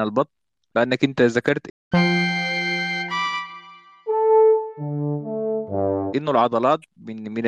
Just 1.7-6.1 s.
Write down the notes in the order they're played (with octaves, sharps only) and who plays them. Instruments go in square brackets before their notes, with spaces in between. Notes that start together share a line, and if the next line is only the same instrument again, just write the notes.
[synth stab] F3 [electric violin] G5 C7
[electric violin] B5 D6
[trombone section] A4
D3
A3
G2